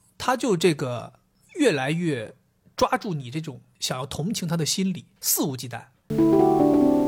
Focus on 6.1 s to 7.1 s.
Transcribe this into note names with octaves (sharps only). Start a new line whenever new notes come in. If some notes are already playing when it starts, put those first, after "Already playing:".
Already playing: D3 A3
E4
G4
F#4
D4
D4
C4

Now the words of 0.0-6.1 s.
他就这个越来越抓住你这种想要同情他的心理，肆无忌惮。